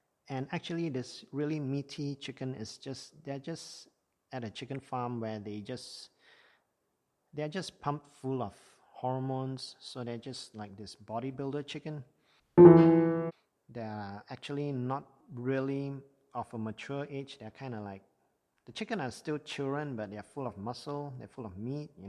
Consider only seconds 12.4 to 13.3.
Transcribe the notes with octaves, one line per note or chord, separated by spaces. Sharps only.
F3
E3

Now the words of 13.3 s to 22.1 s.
They're actually not really of a mature age. They're kind of like the chicken are still children, but they're full of muscle, they're full of meat, you